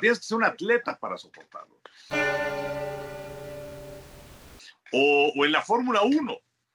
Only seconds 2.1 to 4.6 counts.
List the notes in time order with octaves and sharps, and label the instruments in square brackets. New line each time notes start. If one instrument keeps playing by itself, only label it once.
[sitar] C#3 G3 D4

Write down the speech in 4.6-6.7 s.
O, o en la Fórmula 1,